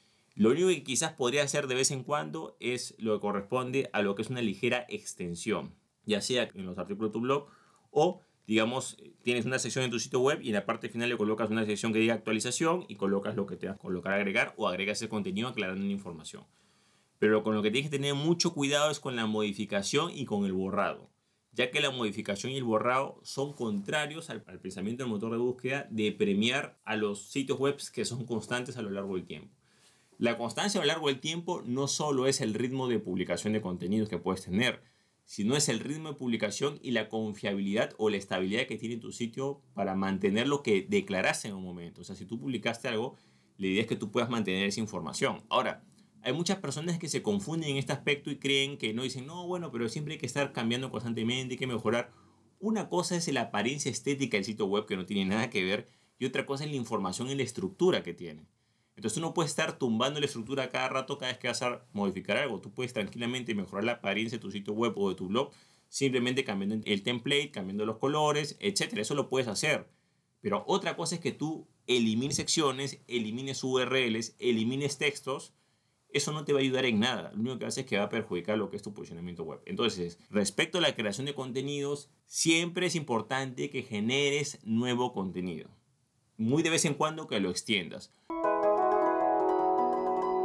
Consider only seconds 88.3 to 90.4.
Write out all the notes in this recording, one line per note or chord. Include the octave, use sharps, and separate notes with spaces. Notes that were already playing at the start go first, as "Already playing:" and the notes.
Already playing: E4 C#6
G#3 B4
G#3 G#4
G#3 F#4
G#4
E4 B4
F#3
F#3
B5
F#3
B3 B5
F#3 B5
B5
F#3
B5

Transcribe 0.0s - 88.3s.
Lo único que quizás podría hacer de vez en cuando es lo que corresponde a lo que es una ligera extensión, ya sea en los artículos de tu blog o digamos, tienes una sección en tu sitio web y en la parte final le colocas una sección que diga actualización y colocas lo que te va a colocar agregar o agregas ese contenido aclarando una información. Pero con lo que tienes que tener mucho cuidado es con la modificación y con el borrado, ya que la modificación y el borrado son contrarios al, al pensamiento del motor de búsqueda de premiar a los sitios web que son constantes a lo largo del tiempo. La constancia a lo largo del tiempo no solo es el ritmo de publicación de contenidos que puedes tener, sino es el ritmo de publicación y la confiabilidad o la estabilidad que tiene tu sitio para mantener lo que declaraste en un momento. O sea, si tú publicaste algo, la idea es que tú puedas mantener esa información. Ahora, hay muchas personas que se confunden en este aspecto y creen que no dicen, no, bueno, pero siempre hay que estar cambiando constantemente, hay que mejorar. Una cosa es la apariencia estética del sitio web que no tiene nada que ver y otra cosa es la información y la estructura que tiene. Entonces tú no puedes estar tumbando la estructura cada rato cada vez que vas a modificar algo. Tú puedes tranquilamente mejorar la apariencia de tu sitio web o de tu blog simplemente cambiando el template, cambiando los colores, etc. Eso lo puedes hacer. Pero otra cosa es que tú elimines secciones, elimines URLs, elimines textos eso no te va a ayudar en nada. Lo único que hace es que va a perjudicar lo que es tu posicionamiento web. Entonces, respecto a la creación de contenidos, siempre es importante que generes nuevo contenido. Muy de vez en cuando que lo extiendas.